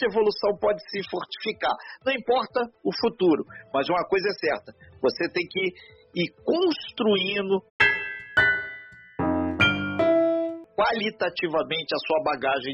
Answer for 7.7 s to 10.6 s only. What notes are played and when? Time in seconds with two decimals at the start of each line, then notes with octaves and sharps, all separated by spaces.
7.80 G6 G#6 B6 C7 E7 G7
8.37 F#6 A6 B6
9.19 F2 D#4
9.59 G1 F6 D7 G7
9.99 E4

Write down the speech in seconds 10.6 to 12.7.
qualitativamente a sua bagagem